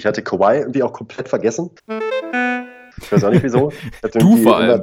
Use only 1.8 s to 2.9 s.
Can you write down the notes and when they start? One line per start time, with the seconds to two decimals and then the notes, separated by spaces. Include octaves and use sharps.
1.89 A3
2.00 A4
2.11 C5
2.22 E4
2.33 B3